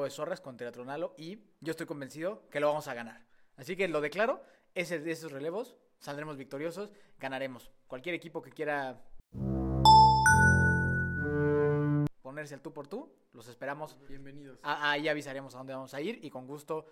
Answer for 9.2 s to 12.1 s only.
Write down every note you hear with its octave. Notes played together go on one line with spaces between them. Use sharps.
C2
A5
F1 F#6
D3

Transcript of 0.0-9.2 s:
de zorras con Teatronalo y yo estoy convencido que lo vamos a ganar. Así que lo declaro, ese, de esos relevos saldremos victoriosos, ganaremos. Cualquier equipo que quiera